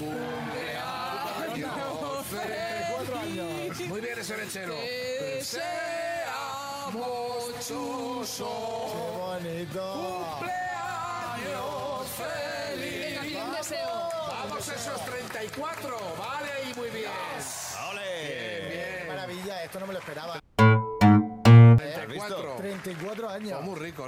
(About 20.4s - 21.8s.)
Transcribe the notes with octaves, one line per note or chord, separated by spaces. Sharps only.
A2
G#2
A#2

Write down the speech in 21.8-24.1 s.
¿eh? 34. 34 años. Fue muy rico,